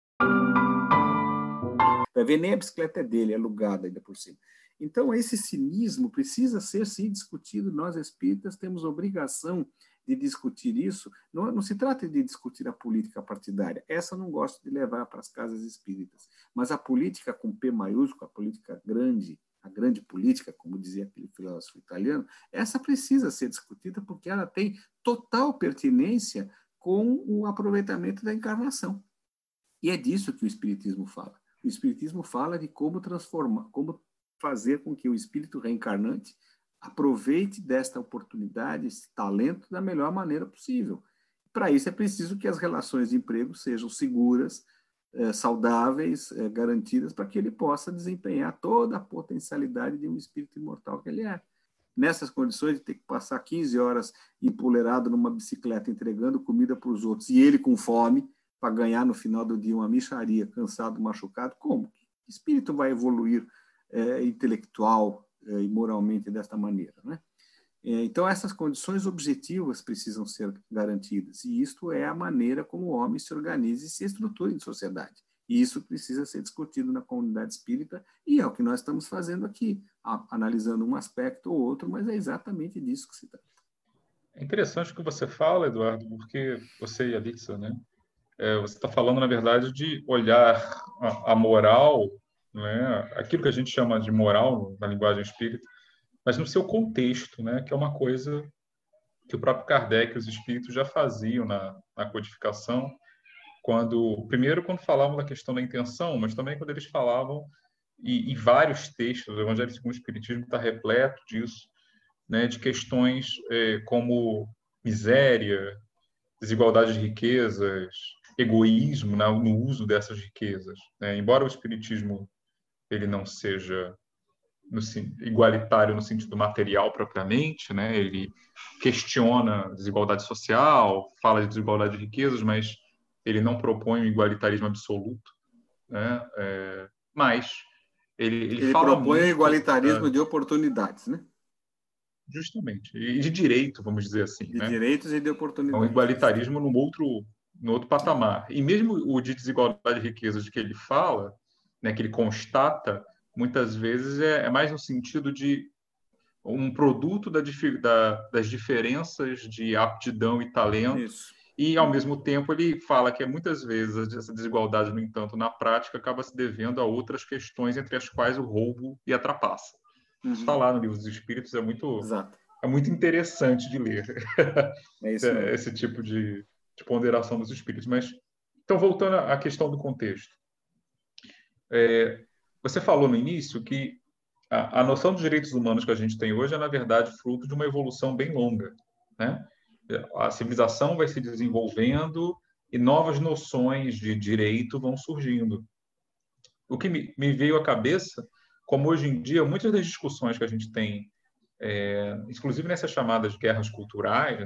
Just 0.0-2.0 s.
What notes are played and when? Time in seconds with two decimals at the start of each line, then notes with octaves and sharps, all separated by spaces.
0.20 C3 G3 B3 D6 F6
0.56 B5 D6
0.91 D3 A3 B5 D6
1.62 B2 B3
1.80 A5 C6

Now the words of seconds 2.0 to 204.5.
Vai ver, nem a bicicleta é dele, é alugada ainda por cima. Então, esse cinismo precisa ser, sim, discutido. Nós, espíritas, temos obrigação de discutir isso. Não, não se trata de discutir a política partidária. Essa eu não gosto de levar para as casas espíritas. Mas a política com P maiúsculo, a política grande, a grande política, como dizia aquele filósofo italiano, essa precisa ser discutida porque ela tem total pertinência com o aproveitamento da encarnação. E é disso que o Espiritismo fala. O Espiritismo fala de como transformar, como fazer com que o espírito reencarnante aproveite desta oportunidade, esse talento, da melhor maneira possível. Para isso é preciso que as relações de emprego sejam seguras, é, saudáveis, é, garantidas, para que ele possa desempenhar toda a potencialidade de um espírito imortal que ele é. Nessas condições de ter que passar 15 horas empoleirado numa bicicleta entregando comida para os outros e ele com fome, para ganhar no final do dia uma micharia, cansado, machucado, como? Que espírito vai evoluir é, intelectual é, e moralmente desta maneira, né? É, então, essas condições objetivas precisam ser garantidas, e isto é a maneira como o homem se organiza e se estrutura em sociedade. E isso precisa ser discutido na comunidade espírita, e é o que nós estamos fazendo aqui, analisando um aspecto ou outro, mas é exatamente disso que se trata. É interessante o que você fala, Eduardo, porque você e a Lixa, né? É, você está falando, na verdade, de olhar a, a moral, né? aquilo que a gente chama de moral na linguagem espírita, mas no seu contexto, né, que é uma coisa que o próprio Kardec e os espíritos já faziam na, na codificação, quando primeiro quando falavam da questão da intenção, mas também quando eles falavam e, em vários textos, o Evangelho segundo o Espiritismo está repleto disso, né, de questões é, como miséria, desigualdade de riquezas, egoísmo né, no uso dessas riquezas. Né? Embora o Espiritismo ele não seja no, igualitário no sentido material propriamente, né? Ele questiona desigualdade social, fala de desigualdade de riquezas, mas ele não propõe um igualitarismo absoluto, né? É, mas ele, ele, ele propõe muito, igualitarismo é, de oportunidades, né? Justamente e de direito, vamos dizer assim, de né? direitos e de oportunidades. É um igualitarismo no outro no outro patamar. E mesmo o de desigualdade de riquezas que ele fala, né, que ele constata, muitas vezes é, é mais no sentido de um produto da, da, das diferenças de aptidão e talento. Isso. E, ao mesmo tempo, ele fala que muitas vezes essa desigualdade, no entanto, na prática, acaba se devendo a outras questões, entre as quais o roubo e a trapaça. Uhum. Isso está lá no Livro dos Espíritos, é muito, é muito interessante de ler é esse tipo de, de, ponderação dos espíritos. Mas, então, voltando à questão do contexto. É, você falou no início que a, a, noção dos direitos humanos que a gente tem hoje é, na verdade, fruto de uma evolução bem longa. Né? A civilização vai se desenvolvendo e novas noções de direito vão surgindo. O que me, me veio à cabeça, como hoje em dia, muitas das discussões que a gente tem, é, inclusive nessas chamadas guerras culturais,